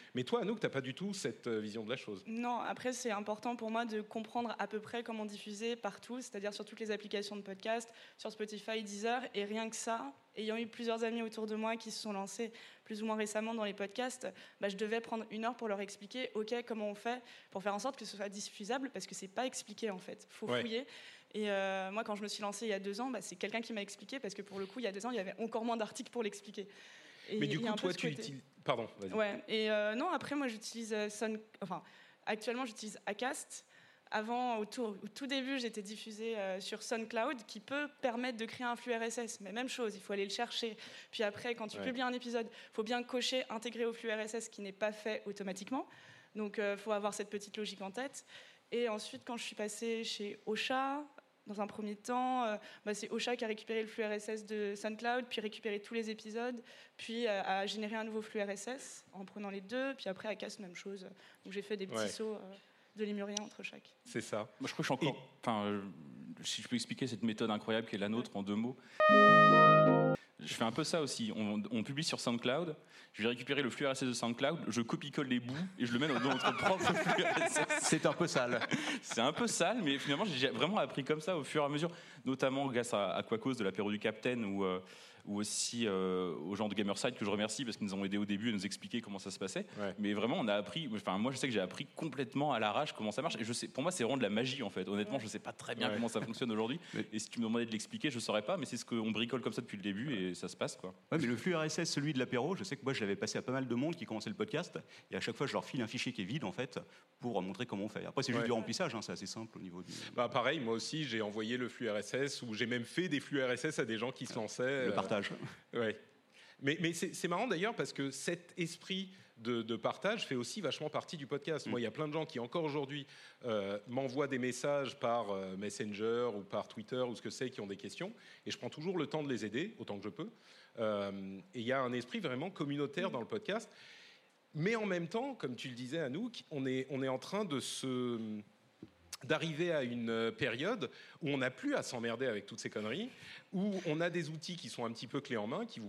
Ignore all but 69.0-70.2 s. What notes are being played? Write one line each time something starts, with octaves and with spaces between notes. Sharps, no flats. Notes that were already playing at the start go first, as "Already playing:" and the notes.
Already playing: D#5
G#3 C4 G#4
D#3
C4 F4 A#4
D#3
C4 F4 A#4